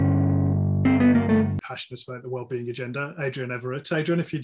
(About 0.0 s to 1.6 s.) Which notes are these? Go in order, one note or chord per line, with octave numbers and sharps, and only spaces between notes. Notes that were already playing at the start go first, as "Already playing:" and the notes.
Already playing: G2 D3 C#4
C4
B3
A#3
A3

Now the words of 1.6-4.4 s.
passionate about the well-being agenda, Adrienne Everett. Adrienne, if you'd